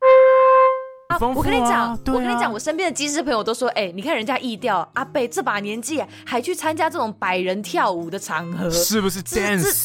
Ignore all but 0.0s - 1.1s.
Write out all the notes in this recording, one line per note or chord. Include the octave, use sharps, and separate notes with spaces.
C5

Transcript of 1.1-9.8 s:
很丰富、啊、我跟你讲，啊、我跟你讲，我身边的机师朋友都说，哎、欸，你看人家艺调，阿贝这把年纪还去参加这种百人跳舞的场合，是不是 dance？